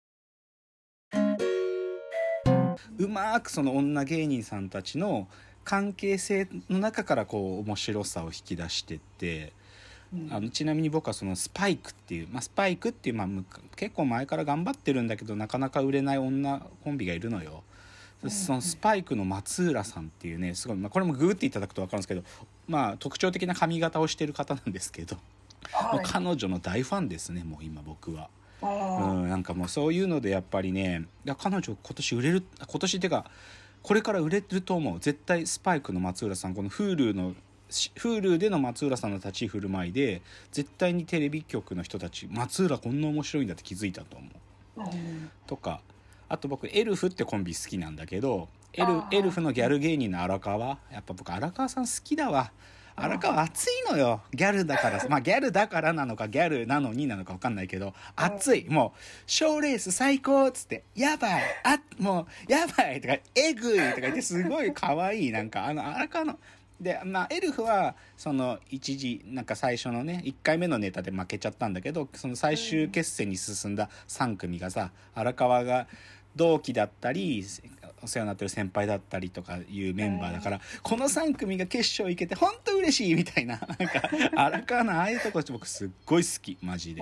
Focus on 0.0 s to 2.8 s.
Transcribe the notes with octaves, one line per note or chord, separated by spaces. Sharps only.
G#3 C#4 D#5
F#4 A#4 C#5 D#5
E5
C3 F3 G3 B3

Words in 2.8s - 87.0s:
うまーくその女芸人さんたちの関係性の中からこう面白さを引き出してってうんあのちなみに僕はそのスパイクっていう、まあ、スパイクっていう、まあ、結構前から頑張ってるんだけどなかなか売れない女コンビがいるのよ。そのスパイクの松浦さんっていうねすごい、まあ、これもグーっていただくと分かるんですけど、まあ、特徴的な髪型をしてる方なんですけど、はい。彼女の大ファンですねもう今僕は。うん、なんかもうそういうのでやっぱりね彼女今年売れる今年っていうかこれから売れると思う。絶対スパイクの松浦さんこの Hulu のし Hulu での松浦さんの立ち振る舞いで 絶対にテレビ局の人たち松浦こんな面白いんだって気づいたと思う。うん。とかあと僕エルフってコンビ好きなんだけどエルエルフのギャル芸人の荒川やっぱ僕荒川さん好きだわ。荒川熱いのよ。ギャルだからまあギャルだからなのかギャルなのになのか分かんないけど熱い。もう賞レース最高っつってやばい。あもうやばい。とかえぐい。とか言ってすごい可愛い。なんかあの荒川の で、まあ、エルフは、その、一時、なんか最初のね、1回目のネタで負けちゃったんだけど、その最終決戦に進んだ3組がさ、荒川が 同期だったり、お世話になってる先輩だったりとかいうメンバーだから、この3組が決勝行けて、ほんと嬉しいみたいな、なんか、荒川のああいうとこ僕すっごい好き、マジで。